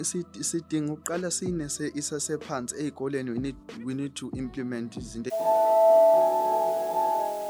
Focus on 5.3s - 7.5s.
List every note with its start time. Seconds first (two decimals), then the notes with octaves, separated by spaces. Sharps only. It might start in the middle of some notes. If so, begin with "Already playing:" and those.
Already playing: A3
5.40 C#4 E4 A5
5.51 F#5
5.63 A3 E5
5.89 D4 F#5
6.13 F#3 G#5
6.27 A5
6.39 A3 E4 G#5
6.51 G#5
6.63 F#3 F#5
6.76 G#5
6.89 C#4 E4 A5
7.01 G#5
7.14 G#3 G#5